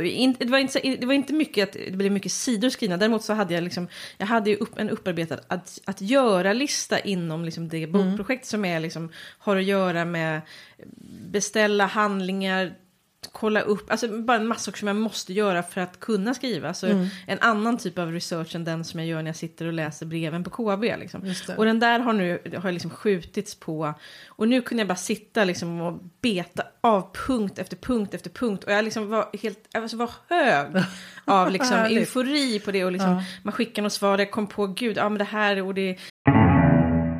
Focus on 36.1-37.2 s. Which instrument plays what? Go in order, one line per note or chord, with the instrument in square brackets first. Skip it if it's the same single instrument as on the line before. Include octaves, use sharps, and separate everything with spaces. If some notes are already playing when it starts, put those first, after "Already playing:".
[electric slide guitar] C#3
A2
F2
C#3
E2